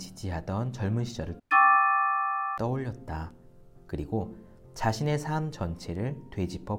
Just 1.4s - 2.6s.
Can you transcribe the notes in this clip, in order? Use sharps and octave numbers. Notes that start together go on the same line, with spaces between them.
G5 C#6 D6 E6 A6 D#7